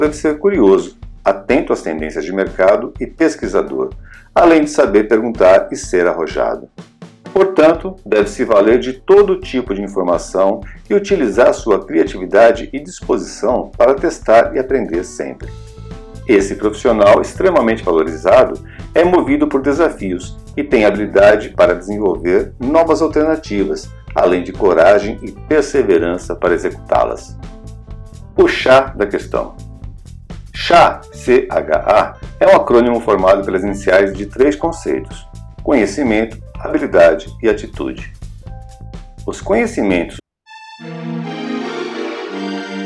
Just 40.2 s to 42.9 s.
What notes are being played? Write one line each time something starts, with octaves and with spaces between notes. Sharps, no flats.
A5
E3 A#3
A#3 C4 D#4 G#4 G5
F4 F#4 A4 A#4 C#6 D6
E4 F#4 G#4 A#4 D5
G3 D4 A#4 F5 G6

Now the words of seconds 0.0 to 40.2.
deve ser curioso, atento às tendências de mercado e pesquisador, além de saber perguntar e ser arrojado. Portanto, deve-se valer de todo tipo de informação e utilizar sua criatividade e disposição para testar e aprender sempre. Esse profissional extremamente valorizado é movido por desafios e tem habilidade para desenvolver novas alternativas, além de coragem e perseverança para executá-las. O chá da questão. CHA, C-H-A, é um acrônimo formado pelas iniciais de três conceitos: conhecimento, habilidade e atitude. Os conhecimentos